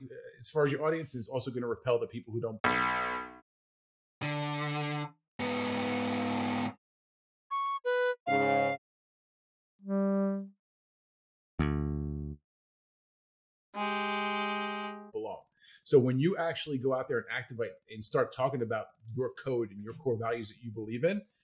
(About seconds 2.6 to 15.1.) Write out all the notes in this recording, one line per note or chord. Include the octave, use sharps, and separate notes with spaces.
B1
D3
G#2 B3
C#6
B4
G#2 C#3 F5
G3
D2
G#3 G4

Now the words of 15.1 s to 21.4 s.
belong. So when you actually go out there and activate and start talking about your code and your core values that you believe in,